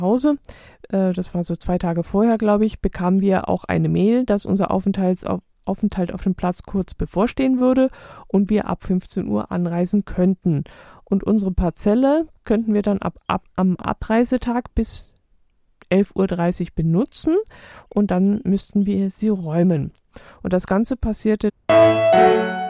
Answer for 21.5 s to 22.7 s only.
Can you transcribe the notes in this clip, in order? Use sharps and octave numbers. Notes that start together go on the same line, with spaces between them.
A2 E5
F#3 A3 F#5